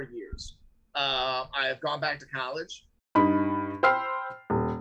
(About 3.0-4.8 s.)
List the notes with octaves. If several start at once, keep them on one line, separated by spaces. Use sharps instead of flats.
G2 D#4 B5
C5 G5 B5 E6 F6 C7
D#1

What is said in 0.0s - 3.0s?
years uh, i've gone back to college